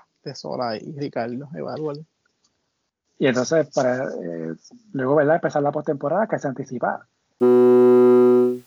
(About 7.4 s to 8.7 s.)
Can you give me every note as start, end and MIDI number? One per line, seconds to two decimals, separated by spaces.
7.41 8.53 47